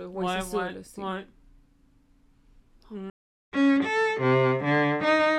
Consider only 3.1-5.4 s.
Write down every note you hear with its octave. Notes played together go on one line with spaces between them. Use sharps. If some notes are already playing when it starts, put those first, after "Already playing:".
C#4
A4
C3
D3
D#4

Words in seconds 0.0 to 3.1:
là. Ouais, c'est ça, là, ouais. Oh Mm.